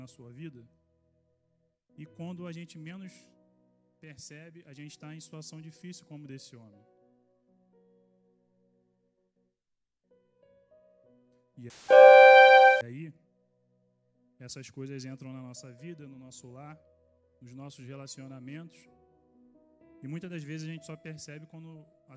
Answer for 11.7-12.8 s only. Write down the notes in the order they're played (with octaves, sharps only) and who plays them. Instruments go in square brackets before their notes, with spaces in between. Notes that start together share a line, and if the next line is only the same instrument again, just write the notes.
[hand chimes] C5 D5 [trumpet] G5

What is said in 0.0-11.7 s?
na sua vida. E quando a gente menos percebe, a gente está em situação difícil como desse homem. E